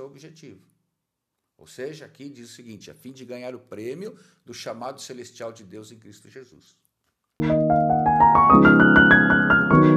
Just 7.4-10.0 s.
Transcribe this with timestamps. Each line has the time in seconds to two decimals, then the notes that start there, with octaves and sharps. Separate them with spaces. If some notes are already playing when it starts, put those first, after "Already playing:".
Already playing: D#3 A#3 D#4
7.50 D#5
7.70 F5
7.90 F#5
8.06 G#5
8.20 A#5
8.35 C#6
8.50 C#3 F3 G#3 B3 D#4 D#6
8.65 F6
8.80 F#6
8.96 F#6
9.11 G#6
9.30 F#6
9.50 F6
9.71 D#3 F#3 B3 D#4 C#6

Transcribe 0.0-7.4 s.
objetivo. Ou seja, aqui diz o seguinte: a fim de ganhar o prêmio do chamado celestial de Deus em Cristo Jesus.